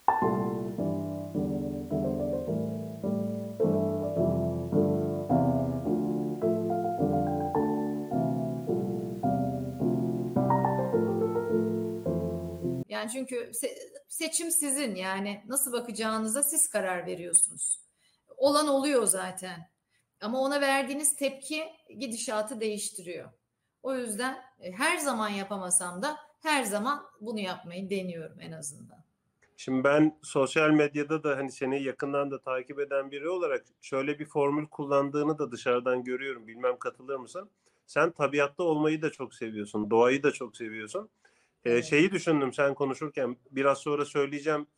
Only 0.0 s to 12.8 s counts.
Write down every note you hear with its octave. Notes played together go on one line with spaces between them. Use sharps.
A5
C2 A#2 A3 C6
G2 E3 G3
E2 D3 G3
E2 D3 G3 E5
C5
D5
C5
A2 E3 G3 A#4
A2 G3
G2 E3 A3 C5
E5
E5
D5
F2 C3 E3 G3 E5
G2 D3 F3 A3
E2 C3 E3 F5
D2 D3 F3
A2 F3 A3 E5
F5
F5
F2 D3 G3 F5
F5
G5
G5
D2 D3 A3 A5
D2 C3 E3 F5
C2 A#2 F3 A3
E2 C3 G3 F5
D2 C3 F3
C2 C3 G3
A#5
A5
C5
A2 F3 A3 A#4
G4
A4
A#4
A2 F3 A3
F2 E3 A3 C5
C3 F3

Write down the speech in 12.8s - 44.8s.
Yani çünkü se- seçim sizin yani nasıl bakacağınıza siz karar veriyorsunuz. Olan oluyor zaten. Ama ona verdiğiniz tepki gidişatı değiştiriyor. O yüzden e, her zaman yapamasam da her zaman bunu yapmayı deniyorum en azından. Şimdi ben sosyal medyada da hani seni yakından da takip eden biri olarak şöyle bir formül kullandığını da dışarıdan görüyorum. Bilmem katılır mısın? Sen tabiatta olmayı da çok seviyorsun. Doğayı da çok seviyorsun. Ee, şeyi düşündüm sen konuşurken biraz sonra söyleyeceğim.